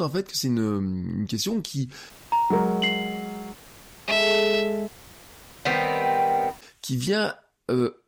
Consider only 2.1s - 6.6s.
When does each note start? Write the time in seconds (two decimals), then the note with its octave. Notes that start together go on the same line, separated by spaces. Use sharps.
2.32 A#5
2.50 F#3 G#3 A#4
2.82 C7 F#7
4.08 G#3 A4 E5
5.65 D#3 G3 B3 C4